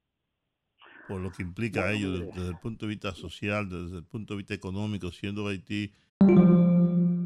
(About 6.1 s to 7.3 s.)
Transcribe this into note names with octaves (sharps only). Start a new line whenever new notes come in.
G3
F4
F3